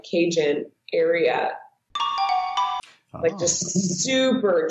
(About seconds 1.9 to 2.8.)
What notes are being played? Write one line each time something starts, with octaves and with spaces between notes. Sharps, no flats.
D6
A#5 C#6
G5
F#5
B5 D6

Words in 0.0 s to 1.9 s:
Cajun area,